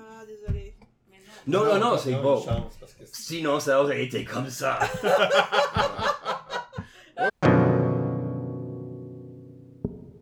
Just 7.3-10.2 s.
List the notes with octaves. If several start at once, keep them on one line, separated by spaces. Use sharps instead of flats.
F#2 B2 D3 D#3 F3 F#3